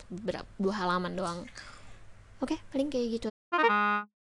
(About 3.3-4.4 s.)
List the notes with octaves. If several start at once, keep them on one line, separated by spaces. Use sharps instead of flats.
F4
D#4
A#4
G#3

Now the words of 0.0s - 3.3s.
berapa dua halaman doang. Oke paling kayak gitu